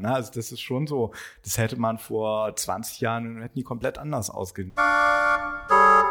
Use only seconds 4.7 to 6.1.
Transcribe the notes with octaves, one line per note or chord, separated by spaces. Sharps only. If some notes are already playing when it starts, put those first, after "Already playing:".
D4 D5 F5 C#6
G3 G#4 A4 C#5